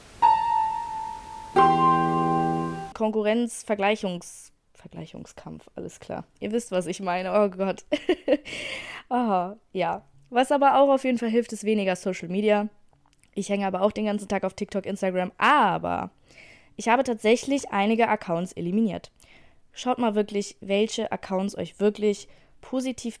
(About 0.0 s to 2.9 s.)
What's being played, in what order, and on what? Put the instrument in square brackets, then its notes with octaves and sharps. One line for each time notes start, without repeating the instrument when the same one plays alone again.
[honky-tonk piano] A5 A#5
[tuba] E2 [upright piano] G4 C6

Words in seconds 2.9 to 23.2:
Konkurrenz-Vergleichungs- Vergleichungskampf, alles klar. Ihr wisst, was ich meine. Oh Gott. Aha, ja. Was aber auch auf jeden Fall hilft, ist weniger Social Media. Ich hänge aber auch den ganzen Tag auf TikTok, Instagram. Aber ich habe tatsächlich einige Accounts eliminiert. Schaut mal wirklich, welche Accounts euch wirklich positiv